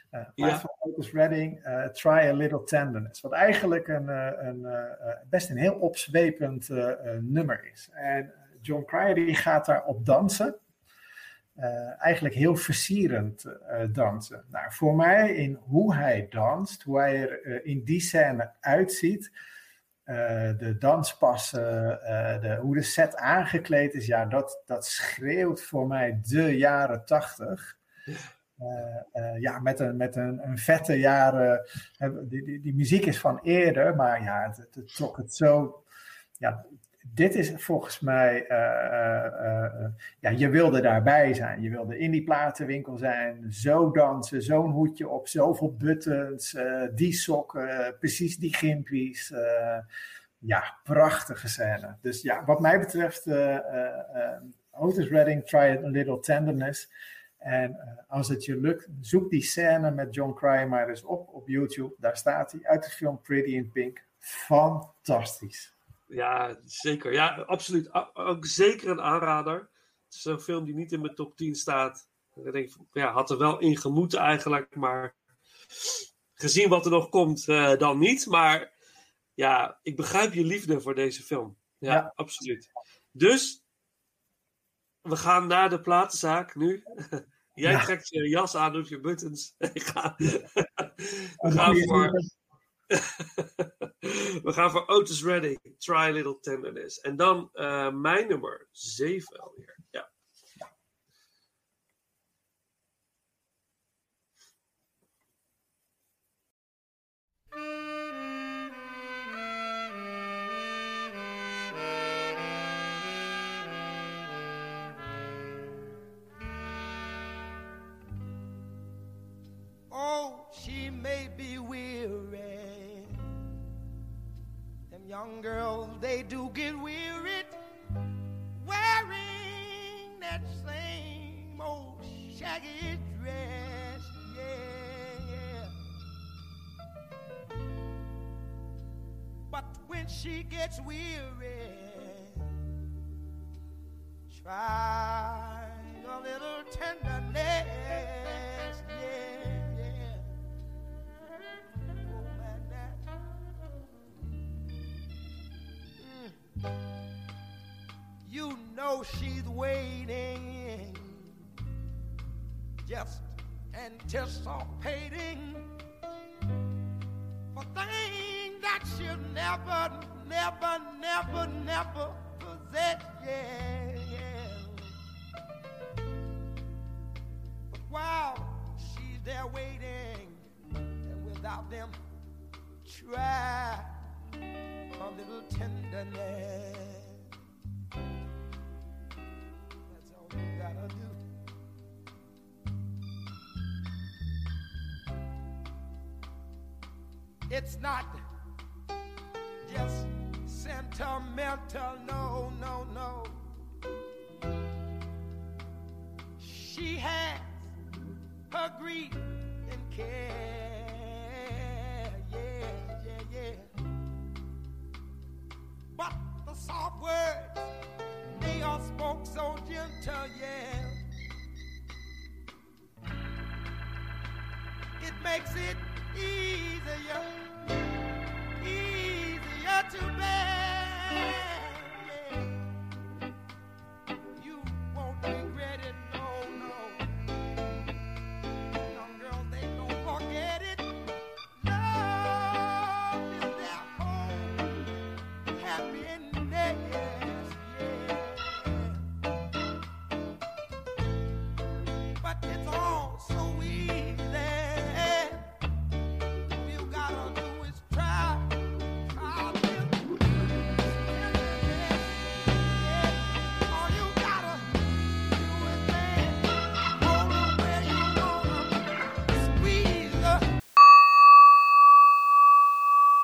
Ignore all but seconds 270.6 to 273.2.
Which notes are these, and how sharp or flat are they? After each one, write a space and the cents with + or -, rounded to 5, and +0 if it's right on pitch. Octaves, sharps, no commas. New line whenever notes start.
D6 -40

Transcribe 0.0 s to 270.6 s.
Ja. van Otis Redding, eh, Try a Little Tenderness. Wat eigenlijk een, een, best een heel opzwepend nummer is. En John Cryer die gaat daarop dansen. Eigenlijk heel versierend dansen. Nou, voor mij, in hoe hij danst, hoe hij er in die scène uitziet, eh, de danspassen, eh, de, hoe de set aangekleed is, ja, dat, dat schreeuwt voor mij de jaren tachtig. Eh, ja, met een, met een, een vette jaren. die, die, die muziek is van eerder, maar ja, het, het trok het zo. Ja, dit is volgens mij. eh, eh, eh, ja, je wilde daarbij zijn. Je wilde in die platenwinkel zijn. Zo dansen, zo'n hoedje op, zoveel buttons, die sokken, precies die gimpies. ja, prachtige scène. Dus ja, wat mij betreft, eh, eh, Otis Redding, Try a Little Tenderness. En als het je lukt, zoek die scène met John Cryer maar eens op op YouTube. Daar staat hij uit de film Pretty in Pink. Fantastisch. Ja, zeker. Ja, absoluut. Ook zeker een aanrader. Het is een film die niet in mijn top 10 staat. Ik denk, ja, had er wel in gemoeten eigenlijk, maar gezien wat er nog komt, eh, dan niet. Maar ja, ik begrijp je liefde voor deze film. Ja, Ja. absoluut. Dus, we gaan naar de platenzaak nu. Jij Ja. trekt je jas aan, doet je buttons. Ik ga, we, gaan voor. we gaan voor Otis Redding, Try a Little Tenderness. En dan eh, mijn nummer 7 alweer. Young girls, they do get weary wearing that same old shaggy dress. Yeah, yeah. But when she gets weary, try a little tenderness. Yeah. You know she's waiting, just anticipating for things that she'll never, never, never, never possess. Yeah. But while she's there waiting, and without them, try a little tenderness. It's not just sentimental, no, no, no. She has her grief and care, yeah, yeah, yeah. But the soft words, they are spoke so gentle, yeah. It makes it easier, easier to bear.